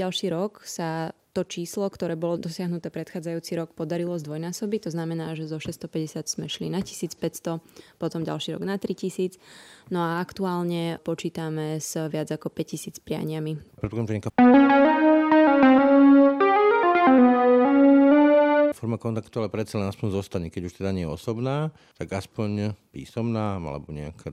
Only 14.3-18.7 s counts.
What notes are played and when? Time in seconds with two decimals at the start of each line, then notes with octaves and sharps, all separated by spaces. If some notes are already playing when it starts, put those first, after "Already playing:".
14.38 B3
14.54 C#4
14.69 C#4
14.85 D#4
15.31 D#4
15.47 C#4
15.62 C4
15.78 C#4
16.40 G4
16.56 G#4
16.71 A#4
16.83 F4
16.95 F4
17.07 C4
17.18 B3
17.65 C#4
18.11 D4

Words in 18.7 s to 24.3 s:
forma kontaktu, ale predsa len aspoň zostane. Keď už teda nie je osobná, tak aspoň písomná, alebo nejaké